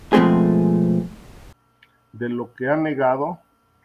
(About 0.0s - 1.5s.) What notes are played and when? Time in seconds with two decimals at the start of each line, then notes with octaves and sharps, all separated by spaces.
0.13 B2 F3 G#3 A3 C4 G#4